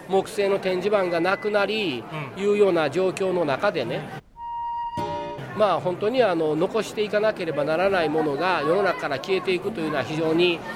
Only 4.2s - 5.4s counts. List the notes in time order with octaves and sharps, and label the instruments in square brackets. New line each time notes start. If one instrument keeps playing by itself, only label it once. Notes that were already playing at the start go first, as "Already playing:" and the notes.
[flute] A#5
[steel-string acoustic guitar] D4 F4 G#4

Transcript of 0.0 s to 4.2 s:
木製の展示板がなくなり、ういうような状況の中でね、